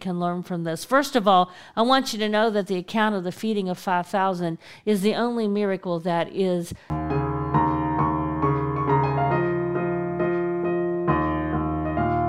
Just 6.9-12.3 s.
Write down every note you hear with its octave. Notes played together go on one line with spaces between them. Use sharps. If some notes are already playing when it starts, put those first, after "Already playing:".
Already playing: D#2 G#5
C#3 G#5
D#2 A#5
D#2 C#6
C#3 C#6
C#6
C#3 A#5
G#5
F5
F3 D#5
F3 D#5
F3 D#5
F3 D#5
D#2 D#5
D#2
D#5
A#2 F5